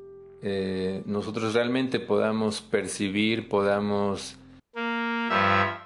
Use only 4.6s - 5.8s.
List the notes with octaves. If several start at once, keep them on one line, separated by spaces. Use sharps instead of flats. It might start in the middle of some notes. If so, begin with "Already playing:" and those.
A#3
G2 F3 G3 E5